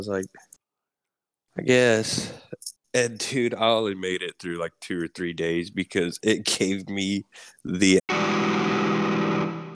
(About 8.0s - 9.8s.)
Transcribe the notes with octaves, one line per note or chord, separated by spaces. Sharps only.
E3 G3 G#3 D4 F#4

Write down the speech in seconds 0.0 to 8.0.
was like, "I guess." And dude, I only made it through like two or three days because it gave me the